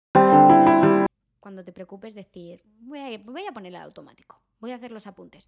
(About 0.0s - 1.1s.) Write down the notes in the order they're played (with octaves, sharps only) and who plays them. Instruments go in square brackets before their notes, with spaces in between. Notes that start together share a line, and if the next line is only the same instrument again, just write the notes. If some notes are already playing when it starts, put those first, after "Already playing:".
[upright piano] G3 [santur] C4
[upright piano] D3
E4
E4
G3